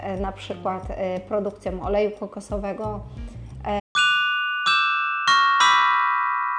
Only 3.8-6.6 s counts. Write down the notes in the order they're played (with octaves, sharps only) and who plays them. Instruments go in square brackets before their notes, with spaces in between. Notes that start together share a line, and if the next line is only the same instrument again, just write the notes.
[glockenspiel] D6 F#6 D#7 F7
D6 E6 G6 E7
C#6 F6 A#6
B5 D6 E6 G6 B6 D#7